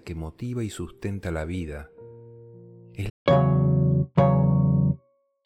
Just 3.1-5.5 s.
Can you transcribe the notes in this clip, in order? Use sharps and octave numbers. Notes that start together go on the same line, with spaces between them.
E2 C#3 F#3 C#5
E2 C#3 F#3 C#5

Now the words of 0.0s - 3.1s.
que motiva y sustenta la vida. Es